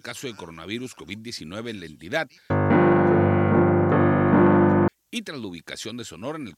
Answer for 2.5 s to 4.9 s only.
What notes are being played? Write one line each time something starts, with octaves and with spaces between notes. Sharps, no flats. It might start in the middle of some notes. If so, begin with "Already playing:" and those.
Already playing: G1
G2 F3
G1
G2 F3
G1
G2 F3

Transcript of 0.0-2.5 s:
caso de coronavirus COVID-19 en la entidad